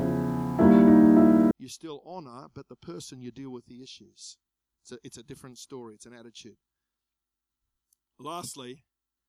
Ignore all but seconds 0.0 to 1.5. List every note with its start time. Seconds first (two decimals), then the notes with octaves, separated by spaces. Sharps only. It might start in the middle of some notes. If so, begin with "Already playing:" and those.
Already playing: E2 C#3 F3 E4
0.59 D#2 D#3 G3 A#3 E4
0.88 D#4
1.17 E4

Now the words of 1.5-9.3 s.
you still honor, but the person you deal with the issues. It's a, it's a different story, it's an attitude. Lastly,